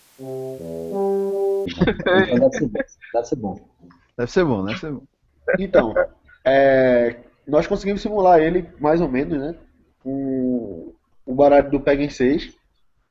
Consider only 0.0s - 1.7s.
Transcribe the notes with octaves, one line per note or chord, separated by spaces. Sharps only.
C3
E2
G3
G3